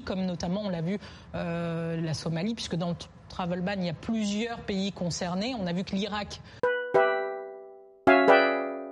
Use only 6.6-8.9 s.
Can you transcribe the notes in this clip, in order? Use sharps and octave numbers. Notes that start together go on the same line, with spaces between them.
B4
G4 B4 E5
C#4 F#4 E5 F5 G#5
G#4 B4 D5 E5 G5